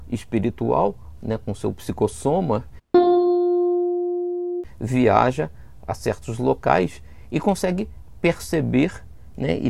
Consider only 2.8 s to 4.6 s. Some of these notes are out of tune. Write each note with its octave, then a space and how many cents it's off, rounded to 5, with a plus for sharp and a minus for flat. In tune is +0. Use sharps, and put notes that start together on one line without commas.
F4 +20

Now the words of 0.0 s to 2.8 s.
espiritual, né, com seu psicossoma,